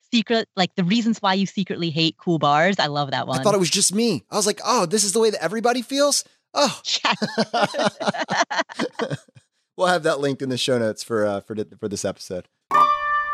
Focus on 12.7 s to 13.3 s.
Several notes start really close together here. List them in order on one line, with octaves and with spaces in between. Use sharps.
C#6 D5 B5 D6